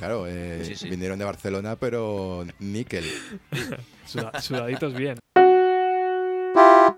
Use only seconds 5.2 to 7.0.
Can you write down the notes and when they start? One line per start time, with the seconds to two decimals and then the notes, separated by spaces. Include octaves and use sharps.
5.36 F#4
6.56 E4 F4 G4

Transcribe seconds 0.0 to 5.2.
claro, eh, Sí, sí. vinieron de Barcelona, pero níquel. Suda- sudaditos bien,